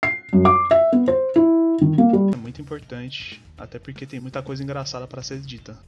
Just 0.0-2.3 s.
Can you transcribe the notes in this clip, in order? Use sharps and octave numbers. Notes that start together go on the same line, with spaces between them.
C7
F#2
D6
E5
B3
C5
E4
D#3
A#3
G3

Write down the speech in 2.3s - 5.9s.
é muito importante, até porque tem muita coisa engraçada para ser dita.